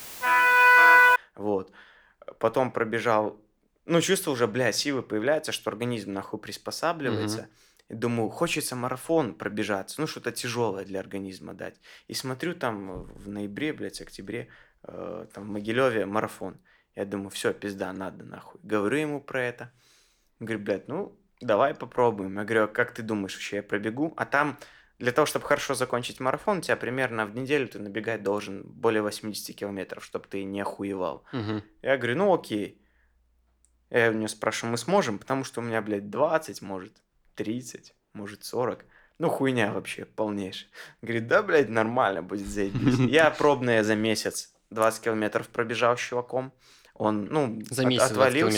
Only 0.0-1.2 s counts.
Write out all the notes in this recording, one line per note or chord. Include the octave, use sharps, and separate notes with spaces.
B3 E4 B4
A#3 E4